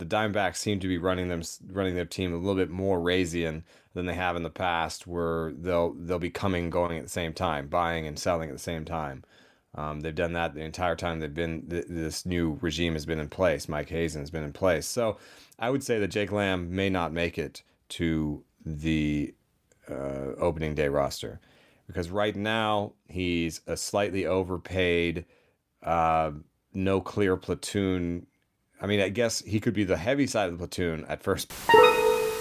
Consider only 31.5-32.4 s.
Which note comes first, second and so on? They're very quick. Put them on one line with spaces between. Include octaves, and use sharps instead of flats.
A#5 A4 B4 D#6